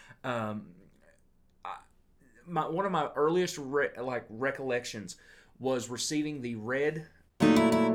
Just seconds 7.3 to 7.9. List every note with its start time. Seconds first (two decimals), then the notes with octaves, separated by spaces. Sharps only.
7.40 A#2 F#3 A3 D#4
7.56 E4
7.72 E4